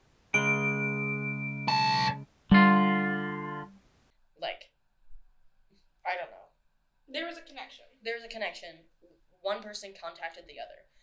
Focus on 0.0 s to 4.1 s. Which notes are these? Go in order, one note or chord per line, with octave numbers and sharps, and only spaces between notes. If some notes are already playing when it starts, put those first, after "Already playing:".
C#3 G#3 D7
B1 A5
D3 G3 F4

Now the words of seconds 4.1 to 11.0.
like, I don't know. There was a connection. There was a connection. One person contacted the other.